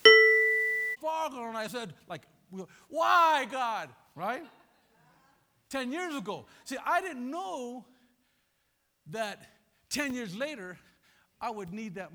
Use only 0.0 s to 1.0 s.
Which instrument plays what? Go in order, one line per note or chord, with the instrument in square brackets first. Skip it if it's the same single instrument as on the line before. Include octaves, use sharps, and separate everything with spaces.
[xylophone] A4 [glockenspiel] B6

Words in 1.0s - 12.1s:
Fargo and I said, like, why, God? Right? 10 years ago. See, I didn't know that 10 years later, I would need that